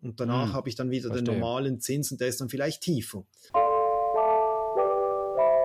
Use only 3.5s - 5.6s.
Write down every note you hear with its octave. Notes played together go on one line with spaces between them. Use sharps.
A4 D5 F5 C6
A4 E5 A5 D6
G4 B4 D5 G5 D6
C5 E5 B5